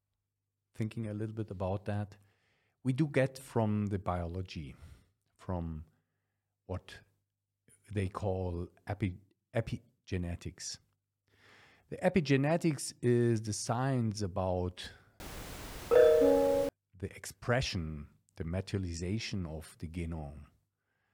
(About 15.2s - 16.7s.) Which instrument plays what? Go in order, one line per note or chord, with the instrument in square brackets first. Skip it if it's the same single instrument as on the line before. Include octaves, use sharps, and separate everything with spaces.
[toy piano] A#4 B4 D#5
[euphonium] C#4